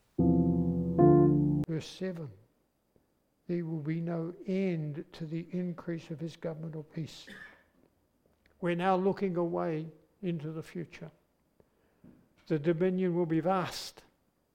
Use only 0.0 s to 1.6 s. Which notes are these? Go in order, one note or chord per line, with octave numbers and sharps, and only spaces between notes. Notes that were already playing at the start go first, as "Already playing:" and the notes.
E2 C3 F3
D2 D3 F3 F4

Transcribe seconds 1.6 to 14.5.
Verse 7 There will be no end to the increase of His governmental peace. We're now looking away into the future. The dominion will be vast,